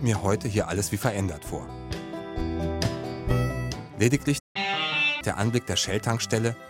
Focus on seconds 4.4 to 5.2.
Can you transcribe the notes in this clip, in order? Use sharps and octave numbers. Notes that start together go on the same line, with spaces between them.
G3
D#3
D4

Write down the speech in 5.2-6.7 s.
der Anblick der Shell-Tankstelle